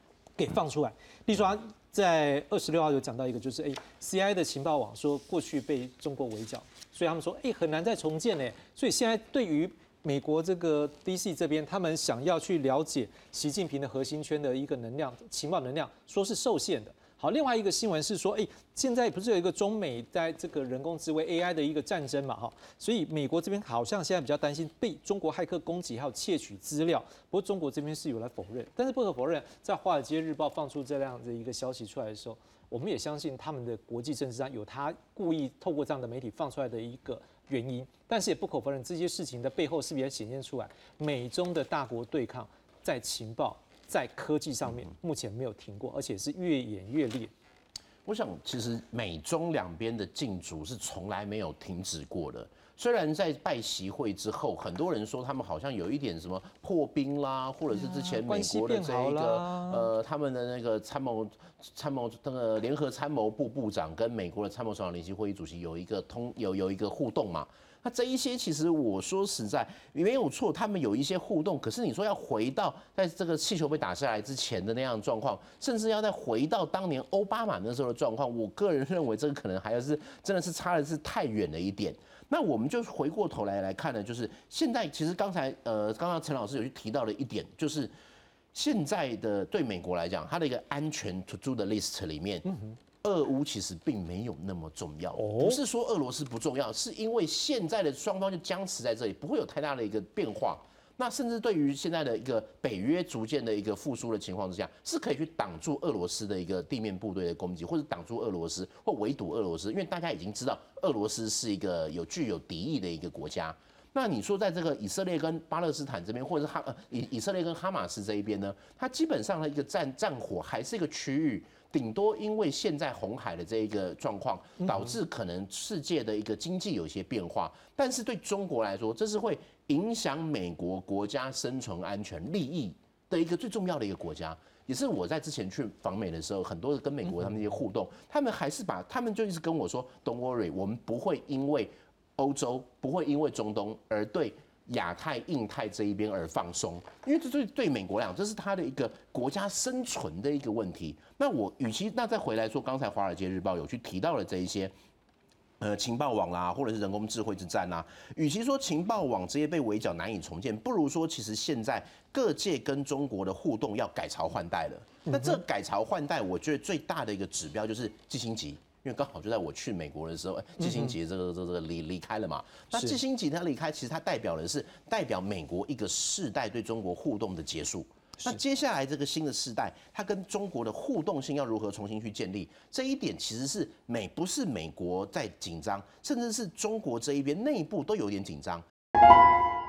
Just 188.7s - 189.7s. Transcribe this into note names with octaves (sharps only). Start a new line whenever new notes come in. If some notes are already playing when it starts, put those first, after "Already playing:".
G#5
F5
B5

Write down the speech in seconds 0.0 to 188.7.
给放出来，例如说。在二十六号有讲到一个，就是哎，C.I. 的情报网说过去被中国围剿，所以他们说哎很难再重建嘞。所以现在对于 美国这个 D.C. 这边，他们想要去了解习近平的核心圈的一个能量情报能量，说是受限的。好，另外一个新闻是说，哎，现在不是有一个中美在这个人工智慧 AI 的一个战争嘛，哈，所以美国这边好像现在比较担心被中国骇客攻击，还有窃取资料。不过中国这边是有来否认，但是不可否认，在华尔街日报放出这样的一个消息出来的时候，我们也相信他们的国际政治上有他故意透过这样的媒体放出来的一个原因。但是也不可否认，这些事情的背后是不是也显现出来美中的大国对抗在情报。在科技上面，目前没有停过，而且是越演越烈。我想，其实美中两边的竞逐是从来没有停止过的。虽然在拜习会之后，很多人说他们好像有一点什么破冰啦，或者是之前美国的这一个呃他们的那个参谋参谋那个联合参谋部部长跟美国的参谋首长联席会议主席有一个通有有一个互动嘛。那这一些其实我说实在没有错，他们有一些互动。可是你说要回到在这个气球被打下来之前的那样状况，甚至要再回到当年奥巴马那时候的状况，我个人认为这个可能还要是真的是差的是太远了一点。那我们就回过头来来看呢，就是现在其实刚才呃刚刚陈老师有去提到了一点，就是 现在的对美国来讲，它的一个安全 to do 的 list 里面。俄乌其实并没有那么重要，不是说俄罗斯不重要，是因为现在的双方就僵持在这里，不会有太大的一个变化。那甚至对于现在的一个北约逐渐的一个复苏的情况之下，是可以去挡住俄罗斯的一个地面部队的攻击，或者挡住俄罗斯或围堵俄罗斯，因为大家已经知道俄罗斯是一个有具有敌意的一个国家。那你说，在这个以色列跟巴勒斯坦这边，或者是哈呃以以色列跟哈马斯这一边呢，它基本上的一个战战火还是一个区域，顶多因为现在红海的这一个状况，导致可能世界的一个经济有一些变化，但是对中国来说，这是会影响美国国家生存安全利益的一个最重要的一个国家，也是我在之前去访美的时候，很多跟美国他们一些互动，他们还是把他们就一直跟我说，Don't worry，我们不会因为。欧洲不会因为中东而对亚太、印太这一边而放松，因为这对对美国来讲，这是他的一个国家生存的一个问题。那我与其那再回来说，刚才《华尔街日报》有去提到了这一些，呃，情报网啦，或者是人工智慧之战啦，与其说情报网这些被围剿难以重建，不如说其实现在各界跟中国的互动要改朝换代了。那这改朝换代，我觉得最大的一个指标就是季星级。因为刚好就在我去美国的时候，季星杰这个这个离离开了嘛。那季星杰他离开，其实他代表的是代表美国一个世代对中国互动的结束。那接下来这个新的世代，他跟中国的互动性要如何重新去建立？这一点其实是美不是美国在紧张，甚至是中国这一边内部都有点紧张。